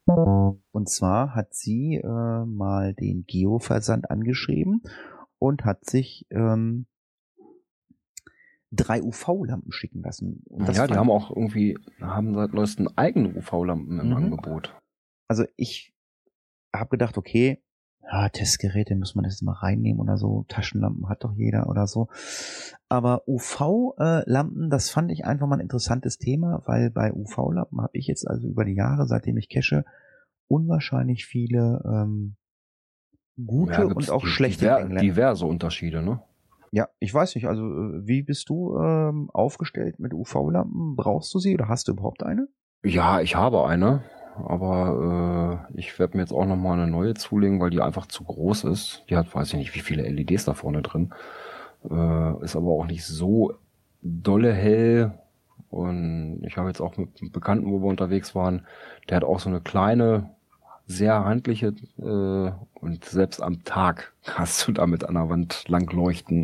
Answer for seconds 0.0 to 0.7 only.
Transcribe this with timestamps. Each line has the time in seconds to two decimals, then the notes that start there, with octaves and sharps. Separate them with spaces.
0.08 F3
0.17 E3
0.26 G2